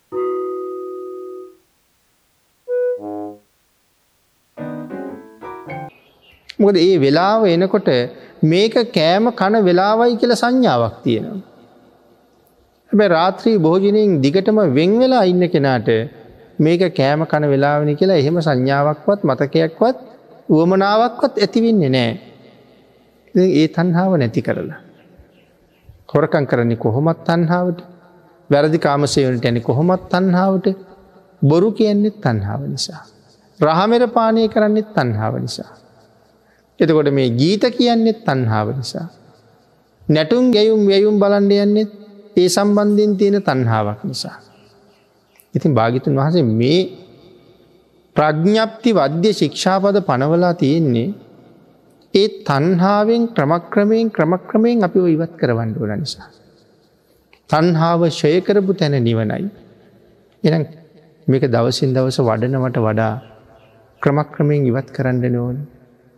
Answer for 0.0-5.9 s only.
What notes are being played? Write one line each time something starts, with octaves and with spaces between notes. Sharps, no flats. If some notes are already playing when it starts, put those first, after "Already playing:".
E4 F#4 B4 D#6
B4
G#2
D#3 B3 D4 D#4
G3 G#3 C4 C#4 F#4
A3 E4
E4 F#4 A#4 B5 D6
D3 E3 F4 C5 G5 C#7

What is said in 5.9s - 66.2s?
මොකද ඒ වෙලාව එනකොට මේක කෑම කන වෙලාවයි කියල සංඥාවක් තියෙනවා. හැබැ රාත්‍රී භෝජනයෙන් දිගටම වෙන් වෙලා ඉන්න කෙනාට මේක කෑම කන වෙලාවනි කියලා එහෙම සංඥාවක්වත් මතකයක්වත් වුවමනාවක්වත් ඇතිවෙන්නේ නෑ. ඒ තන්හාාව නැති කරලා. හොරකං කරන්නේ කොහොමත් තන්හාාවට වැරදි කාමසයවනට ඇනි කොහොමත් තන්හාාවට බොරු කියන්නෙත් තන්හාාව නිසා. රහමෙර පානය කරන්නෙත් තන්හාාව නිසා. එතකොට මේ ගීත කියන්නෙත් තන්හාාව නිසා. නැටුම් ගැයුම් වැයුම් බලන්ඩ යන්නෙත් ඒ සම්බන්ධයෙන් තියෙන තන්හාාවක් නිසා. ඉතින් භාගිතුන් වහසේ මේ ප්‍රඥ්ඥප්ති වද්‍ය ශික්ෂාපද පනවලා තියෙන්නේ ඒ තන්හාාවෙන් ක්‍රමක්‍රමයෙන් ක්‍රමක්‍රමයෙන් අපි ඉවත් කරවන්න ඕන නිසා. තන්හාාව ශයකරපු තැන නිවනයි. එන මේක දවසින් දවස වඩනවට වඩා ක්‍රමක්‍රමයෙන් ඉවත් කරන්න නෝන.